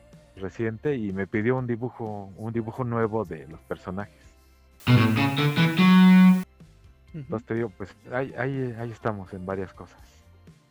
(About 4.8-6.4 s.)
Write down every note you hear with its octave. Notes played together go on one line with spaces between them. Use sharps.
B2
A2
C#3
D3
E3
F#3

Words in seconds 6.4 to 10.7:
Ujú. Entonces te digo, pues ahí, ahí, ahí estamos en varias cosas.